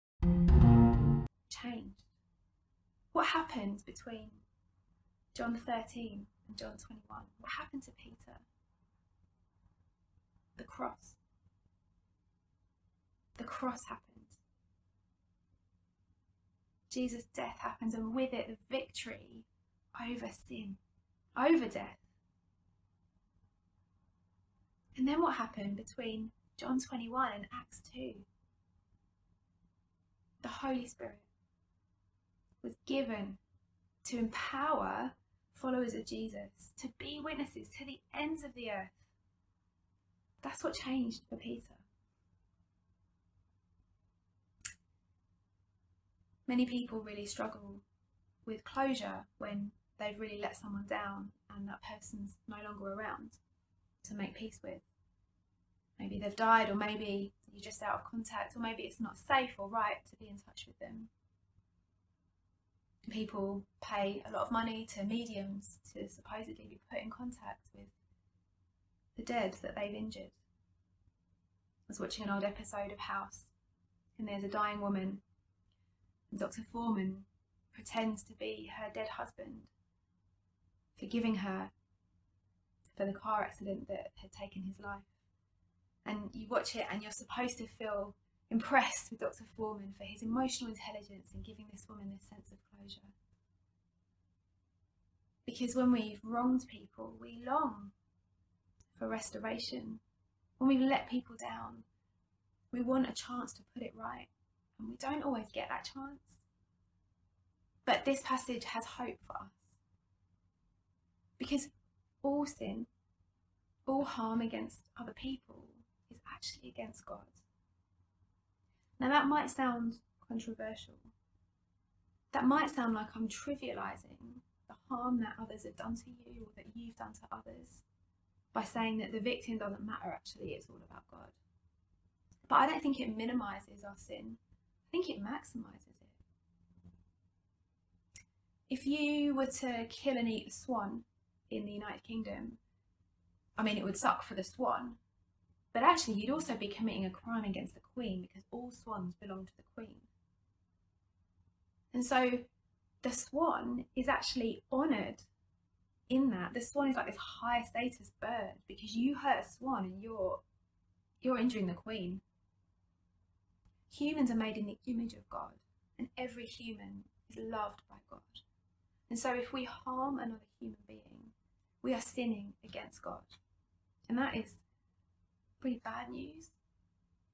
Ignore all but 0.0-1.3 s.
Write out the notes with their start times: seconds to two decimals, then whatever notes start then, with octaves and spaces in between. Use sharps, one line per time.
0.22 F3
0.48 D2
0.61 A#2
0.93 D3